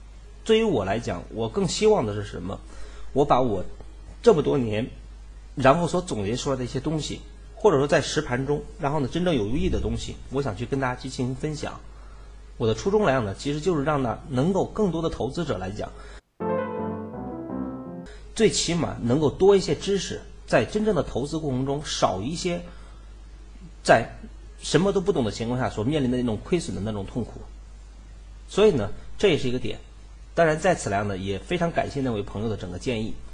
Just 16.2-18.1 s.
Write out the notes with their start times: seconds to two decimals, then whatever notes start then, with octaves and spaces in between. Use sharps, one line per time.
16.40 G2 F3 A3 A4
16.49 C5
16.58 B4
16.68 A4
16.77 G2 F3 A3
17.13 C2 B2 G3 B4
17.32 E4
17.49 C2 B2 G3 C4
17.86 C3 F3